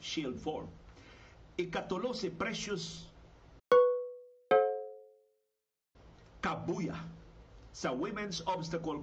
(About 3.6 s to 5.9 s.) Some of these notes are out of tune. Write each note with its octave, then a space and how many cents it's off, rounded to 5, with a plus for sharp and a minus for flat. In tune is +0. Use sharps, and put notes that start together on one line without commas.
B4 +0 C#6 +0
A4 -30 C5 +35 F#5 -40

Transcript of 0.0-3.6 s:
shield form. Ikatulo si Precious